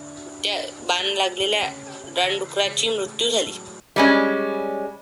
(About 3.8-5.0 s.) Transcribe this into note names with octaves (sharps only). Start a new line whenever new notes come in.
G3 G#3 C#4